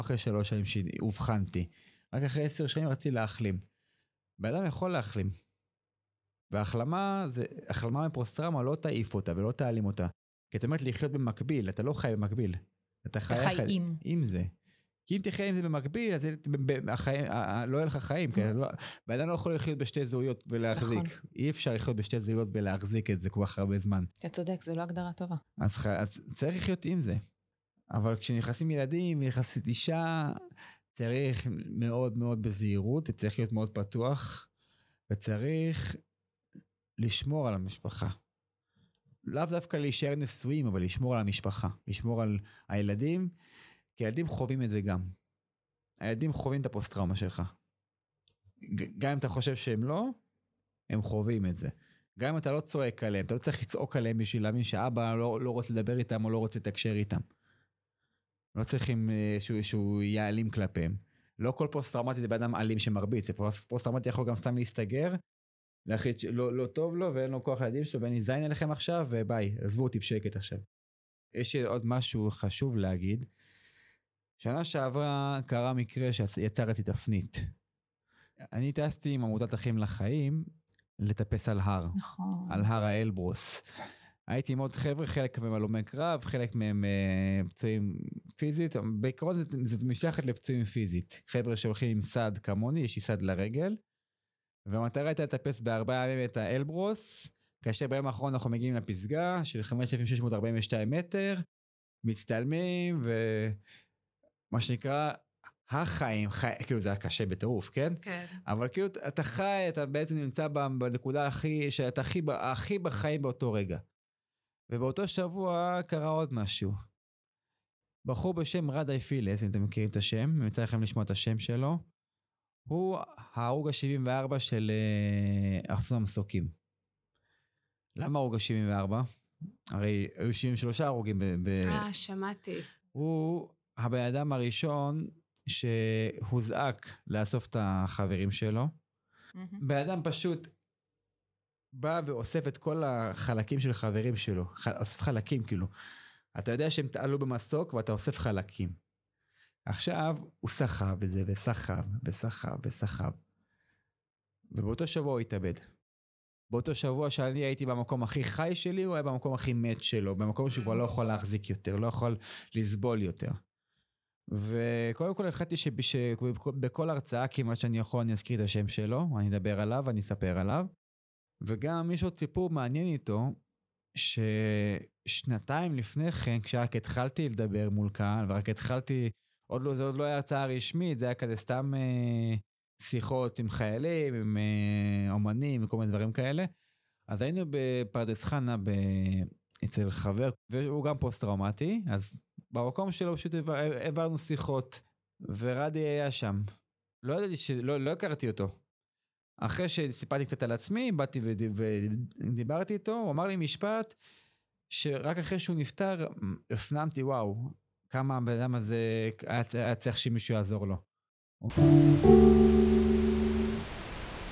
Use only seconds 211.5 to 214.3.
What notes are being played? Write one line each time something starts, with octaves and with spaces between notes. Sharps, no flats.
F#2 D3 D4 E4
D2 A3 F#4 G4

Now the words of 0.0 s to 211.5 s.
אחרי שלוש שנים שאובחנתי. רק אחרי עשר שנים רציתי להחלים. בן אדם יכול להחלים. והחלמה, זה, החלמה מפרוסטרמה לא תעיף אותה ולא תעלים אותה. כי את אומרת לחיות במקביל, אתה לא חי במקביל. אתה חי, חי עם. עם זה. כי אם תחיה עם זה במקביל, אז החיים, לא יהיה לך חיים, כי לא, בן אדם לא יכול לחיות בשתי זהויות ולהחזיק. נכון. אי אפשר לחיות בשתי זהויות ולהחזיק את זה כל כך הרבה זמן. אתה צודק, זו לא הגדרה טובה. אז, אז צריך לחיות עם זה. אבל כשנכנסים ילדים, נכנסת אישה, צריך מאוד מאוד בזהירות, צריך להיות מאוד פתוח, וצריך לשמור על המשפחה. לאו דווקא להישאר נשואים, אבל לשמור על המשפחה, לשמור על הילדים. כי ילדים חווים את זה גם. הילדים חווים את הפוסט-טראומה שלך. גם אם אתה חושב שהם לא, הם חווים את זה. גם אם אתה לא צועק עליהם, אתה לא צריך לצעוק עליהם בשביל להבין שאבא לא, לא רוצה לדבר איתם או לא רוצה לתקשר איתם. לא צריכים אה, שהוא, שהוא יהיה אלים כלפיהם. לא כל פוסט-טראומטי זה בן אדם אלים שמרביץ, פוסט-טראומטי יכול גם סתם להסתגר, להחליט שלא לא טוב לו ואין לו כוח לילדים שלו ואין לי זין אליכם עכשיו וביי, עזבו אותי בשקט עכשיו. יש עוד משהו חשוב להגיד, שנה שעברה קרה מקרה שיצר את תפנית. אני טסתי עם עמותת אחים לחיים לטפס על הר. נכון. על הר האלברוס. הייתי עם עוד חבר'ה, חלק מהם הלומי קרב, חלק מהם אה, פצועים פיזית, בעיקרון זה משלחת לפצועים פיזית. חבר'ה שהולכים עם סד כמוני, יש לי סד לרגל. והמטרה הייתה לטפס בארבעה ימים את האלברוס, כאשר ביום האחרון אנחנו מגיעים לפסגה של 5,642 מטר, מצטלמים, ו... מה שנקרא, החיים, חי, כאילו זה היה קשה בטירוף, כן? כן. אבל כאילו אתה חי, אתה בעצם נמצא בנקודה הכי, שאתה הכי, הכי בחיים באותו רגע. ובאותו שבוע קרה עוד משהו. בחור בשם רדאי פילס, אם אתם מכירים את השם, אני מצטער לכם לשמוע את השם שלו, הוא ההרוג ה-74 של אה, ארצות המסוקים. למה הרוג ה-74? הרי היו 73 הרוגים ב... אה, שמעתי. הוא הבן אדם הראשון שהוזעק לאסוף את החברים שלו. בן אדם פשוט בא ואוסף את כל החלקים של חברים שלו, אוסף חלקים כאילו. אתה יודע שהם תעלו במסוק ואתה אוסף חלקים. עכשיו הוא סחב את זה וסחב וסחב וסחב. ובאותו שבוע הוא התאבד. באותו שבוע שאני הייתי במקום הכי חי שלי, הוא היה במקום הכי מת שלו, במקום שהוא כבר לא יכול להחזיק יותר, לא יכול לסבול יותר. וקודם כל החלטתי שבכל הרצאה כמעט שאני יכול אני אזכיר את השם שלו, אני אדבר עליו, אני אספר עליו. וגם יש עוד סיפור מעניין איתו, ששנתיים לפני כן, כשרק התחלתי לדבר מול קהל, ורק התחלתי, עוד לא, זה עוד לא היה הרצאה רשמית, זה היה כזה סתם אה, שיחות עם חיילים, עם אה, אומנים וכל מיני דברים כאלה. אז היינו בפרדס חנה ב... אצל חבר, והוא גם פוסט-טראומטי, אז במקום שלו פשוט העברנו שיחות, ורדי היה שם. לא ידעתי. לא, לא הכרתי אותו. אחרי שסיפרתי קצת על עצמי, באתי ודיברתי איתו, הוא אמר לי משפט שרק אחרי שהוא נפטר, הפנמתי, וואו, כמה הבן אדם הזה היה צריך שמישהו יעזור לו. הוא